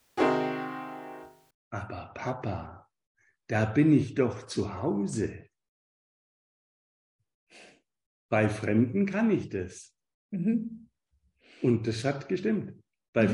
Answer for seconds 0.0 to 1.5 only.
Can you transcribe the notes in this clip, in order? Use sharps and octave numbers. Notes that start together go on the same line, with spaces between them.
C3 D#3 C4 D#4 F#4 G#4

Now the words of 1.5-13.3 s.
aber Papa, da bin ich doch zu Hause. Bei Fremden kann ich das. Mhm. Und das hat gestimmt. Bei mhm.